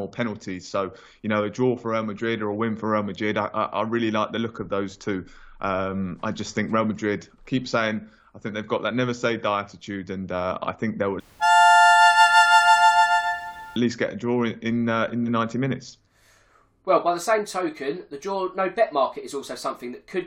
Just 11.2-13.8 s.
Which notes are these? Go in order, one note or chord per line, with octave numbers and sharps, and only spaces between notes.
F5 A5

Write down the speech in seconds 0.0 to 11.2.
or penalties. So you know a draw for Real Madrid or a win for Real Madrid, I, I, I really like the look of those two. Um, I just think Real Madrid keep saying. I think they've got that never say die attitude, and uh, I think they'll at